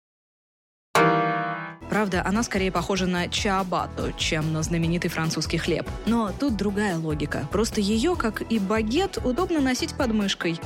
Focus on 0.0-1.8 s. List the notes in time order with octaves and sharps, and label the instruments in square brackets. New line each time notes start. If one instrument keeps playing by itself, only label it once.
[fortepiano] D#3 E3 G3 [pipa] A#3